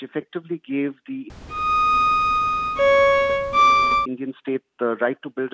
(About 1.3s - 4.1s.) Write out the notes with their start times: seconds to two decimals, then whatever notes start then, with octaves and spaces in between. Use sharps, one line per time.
1.54 D#6
2.78 C#5
3.54 D6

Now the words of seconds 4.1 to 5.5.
Indian state the right to build